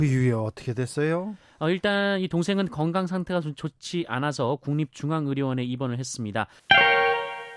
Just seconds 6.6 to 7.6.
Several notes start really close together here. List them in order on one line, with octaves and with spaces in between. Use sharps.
G5 F5 C#5 A#4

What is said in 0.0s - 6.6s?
그 이후에 어떻게 됐어요? 어, 일단 이 동생은 건강 상태가 좋지 않아서 국립중앙의료원에 입원을 했습니다.